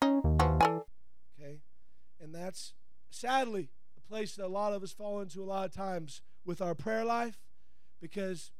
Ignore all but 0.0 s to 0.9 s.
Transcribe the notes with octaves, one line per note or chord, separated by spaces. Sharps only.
C#4 D#4
D#2
E3 F3 F#4
E3 A4 D5 G#5